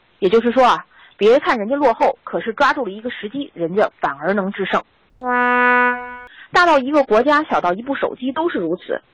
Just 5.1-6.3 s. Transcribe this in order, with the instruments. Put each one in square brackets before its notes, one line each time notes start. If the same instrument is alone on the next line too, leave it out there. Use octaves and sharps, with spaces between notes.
[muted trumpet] B3